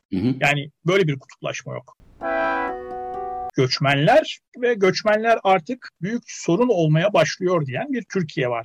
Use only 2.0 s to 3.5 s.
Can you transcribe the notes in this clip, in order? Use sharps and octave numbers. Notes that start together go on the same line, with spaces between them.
B3 C#4 E4 B4 E5 G5
B3
F#4
F#4
G4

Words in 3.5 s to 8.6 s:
Göçmenler ve göçmenler artık büyük sorun olmaya başlıyor diyen bir Türkiye var.